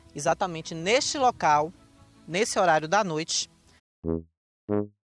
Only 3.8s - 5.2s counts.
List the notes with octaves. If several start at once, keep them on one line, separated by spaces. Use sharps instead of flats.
E2
G#2